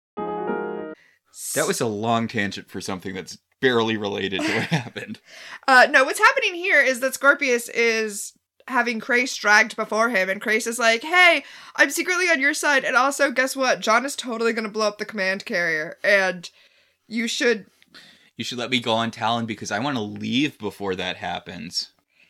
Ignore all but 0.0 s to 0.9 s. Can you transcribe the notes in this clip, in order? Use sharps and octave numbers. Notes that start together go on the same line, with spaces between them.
F3 G#3 D#4 G#4
G#4
F#4
F3 G#3 D#4 A#4
D#4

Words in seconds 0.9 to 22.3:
that was a long tangent for something that's barely related to what happened Uh no, what's happening here is that Scorpius is having Crais dragged before him, and Crais is like, Hey, I'm secretly on your side, and also guess what? John is totally gonna blow up the command carrier, and you should you should let me go on Talyn because i want to leave before that happens